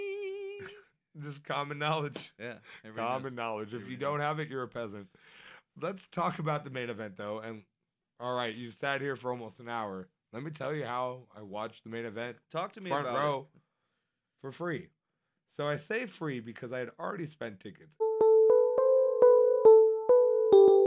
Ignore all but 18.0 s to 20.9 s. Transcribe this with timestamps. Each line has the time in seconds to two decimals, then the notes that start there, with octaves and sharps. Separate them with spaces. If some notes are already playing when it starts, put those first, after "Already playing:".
Already playing: A4
18.21 A4
18.50 B4
18.78 C5
19.22 B4
19.65 A4
20.09 B4
20.53 G4
20.68 G4